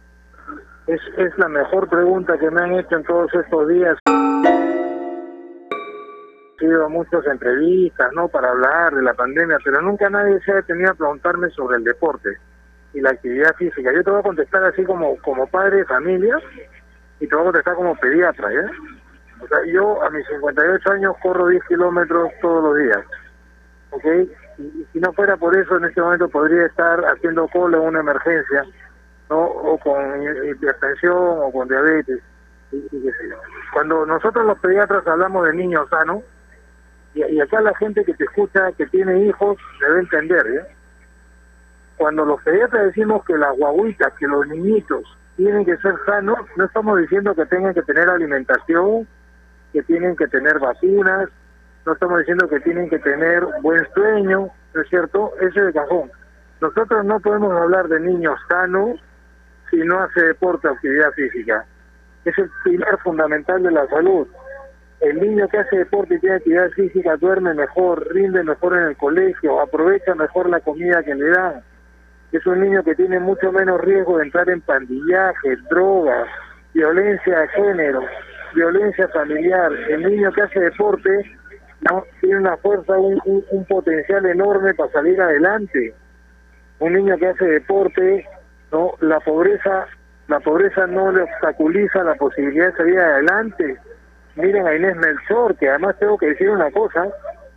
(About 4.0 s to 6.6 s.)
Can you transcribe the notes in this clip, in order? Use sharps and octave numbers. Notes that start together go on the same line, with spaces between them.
C#4 G#4 A#4 A5 E6
E4 F4 C5 D#5 F5
G#4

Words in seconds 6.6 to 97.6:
He ido a muchas entrevistas, ¿no? Para hablar de la pandemia, pero nunca nadie se ha detenido a preguntarme sobre el deporte y la actividad física. Yo te voy a contestar así como, como padre de familia y te voy a contestar como pediatra, ¿ya? O sea, yo a mis 58 años corro 10 kilómetros todos los días, ¿ok? Y, si no fuera por eso, en este momento podría estar haciendo cola en una emergencia, ¿no? O con hipertensión o con diabetes Cuando nosotros los pediatras hablamos de niños sanos, y, acá la gente que te escucha, que tiene hijos, debe entender, ¿ya? Cuando los pediatras decimos que las guaguitas, que los niñitos tienen que ser sanos, no estamos diciendo que tengan que tener alimentación, que tienen que tener vacunas, no estamos diciendo que tienen que tener buen sueño, ¿no es cierto? Ese es de cajón. Nosotros no podemos hablar de niños sanos si no hace deporte o actividad física. Es el pilar fundamental de la salud. El niño que hace deporte y tiene actividad física duerme mejor, rinde mejor en el colegio, aprovecha mejor la comida que le dan. Es un niño que tiene mucho menos riesgo de entrar en pandillaje, drogas, violencia de género, violencia familiar. El niño que hace deporte no tiene una fuerza, un, un- un potencial enorme para salir adelante. Un niño que hace deporte, no, la pobreza La pobreza no le obstaculiza la posibilidad de salir adelante. Miren a Inés Melchor, que además tengo que decir una cosa.